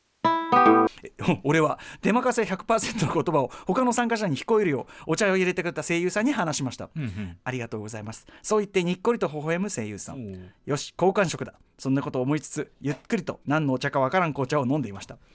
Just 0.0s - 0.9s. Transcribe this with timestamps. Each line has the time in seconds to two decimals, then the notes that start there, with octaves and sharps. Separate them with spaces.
0.24 E4
0.52 B3 G4
0.66 A2